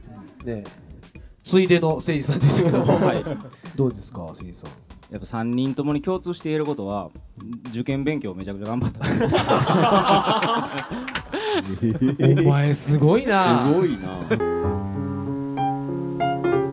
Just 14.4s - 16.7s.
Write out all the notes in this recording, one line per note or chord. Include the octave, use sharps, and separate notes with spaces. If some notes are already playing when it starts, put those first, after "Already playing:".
Already playing: F2 G#4
G2
C#3
C#3
C#3 G5
F3
C#3 F5
F4
C#3 G4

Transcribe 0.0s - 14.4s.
ね。ついでの誠司さんでしたけどはい。どうですか誠司さん？やっぱ3人ともに共通していることは 受験勉強をめちゃくちゃ頑張ったお前すごいな。すごいな。